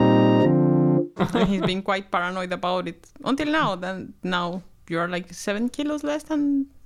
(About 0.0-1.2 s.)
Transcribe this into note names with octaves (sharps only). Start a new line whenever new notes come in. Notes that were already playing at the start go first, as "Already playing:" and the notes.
Already playing: A#2 G3 C4 D#4 A#5
D3 F3 C4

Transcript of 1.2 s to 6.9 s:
he's been quite paranoid about it until now. Then now you're like seven kilos less than